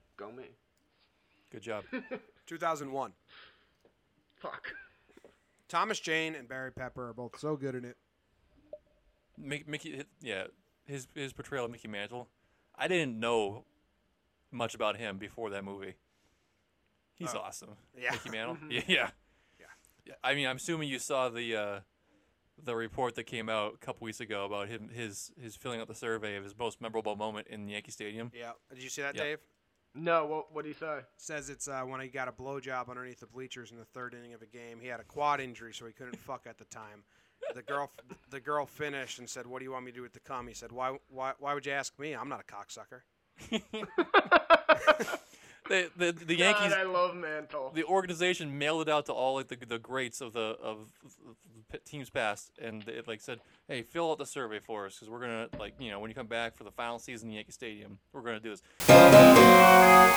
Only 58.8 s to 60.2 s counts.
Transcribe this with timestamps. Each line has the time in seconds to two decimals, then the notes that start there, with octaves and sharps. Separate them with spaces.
58.88 C#3 F3 G#3
59.12 F3 G#3 C4
59.36 F#3 A#3 C5
59.60 F#4
59.82 G#4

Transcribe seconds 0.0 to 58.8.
Go me. good job. 2001. Fuck. Thomas Jane and Barry Pepper are both so good in it. Mickey, yeah, his his portrayal of Mickey Mantle. I didn't know much about him before that movie. He's Oh. awesome. Yeah. Mickey Mantle. yeah, yeah. Yeah. I mean, I'm assuming you saw the uh, the report that came out a couple weeks ago about him his his filling out the survey of his most memorable moment in Yankee Stadium. Yeah. Did you see that, Yep. Dave? No. What What do you say? says it's uh, when he got a blowjob underneath the bleachers in the third inning of a game. He had a quad injury, so he couldn't fuck at the time. The girl, the girl finished and said, "What do you want me to do with the cum?" He said, "Why, why, why would you ask me? I'm not a cocksucker." The the, the God, Yankees. I love Mantle. the organization mailed it out to all like the, the greats of the of the teams past, and it like said, "Hey, fill out the survey for us because we're gonna like you know when you come back for the final season in Yankee Stadium, we're gonna do this."